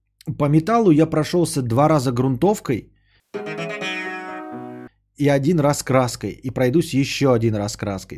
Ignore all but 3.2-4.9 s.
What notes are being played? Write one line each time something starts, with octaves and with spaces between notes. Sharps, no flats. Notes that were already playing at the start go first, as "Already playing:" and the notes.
B2 G#3
D#3
E3 C#4
G#3
F#3 D#4
F#4
D#4
B2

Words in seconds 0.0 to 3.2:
по металлу я прошелся два раза грунтовкой